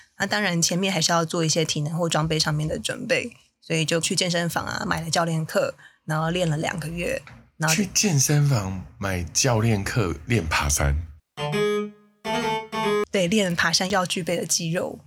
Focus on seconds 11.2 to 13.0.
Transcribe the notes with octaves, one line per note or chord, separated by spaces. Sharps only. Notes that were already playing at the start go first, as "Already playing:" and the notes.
D3
G#3
A3
A#3
A3
A3
G#3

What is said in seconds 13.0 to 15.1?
对练爬山要具备的肌肉。